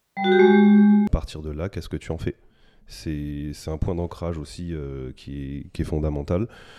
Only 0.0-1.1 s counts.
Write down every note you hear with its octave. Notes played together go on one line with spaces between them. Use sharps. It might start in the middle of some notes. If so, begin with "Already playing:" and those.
G3
F#4
G4
G#3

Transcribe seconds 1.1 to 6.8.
partir de là, qu'est-ce que tu en fais? C'est un point d'ancrage aussi qui est, qui est fondamental